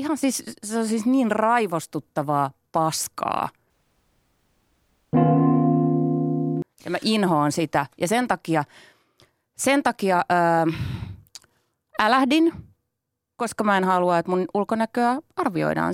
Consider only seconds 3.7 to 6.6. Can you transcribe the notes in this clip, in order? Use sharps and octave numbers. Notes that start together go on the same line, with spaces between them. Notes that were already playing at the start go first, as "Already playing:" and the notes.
D#3 B3 C#4 F4